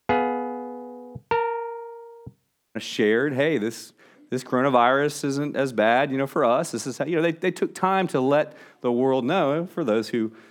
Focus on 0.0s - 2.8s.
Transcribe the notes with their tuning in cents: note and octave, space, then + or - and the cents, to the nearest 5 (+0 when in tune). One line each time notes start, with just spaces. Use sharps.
B3 +0 G#4 +15 F5 +0
A#4 +0 A5 +45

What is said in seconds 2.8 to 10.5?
of shared, hey, this, this coronavirus isn't as bad, you know, for us. This is how, you know, they, they took time to let the world know for those who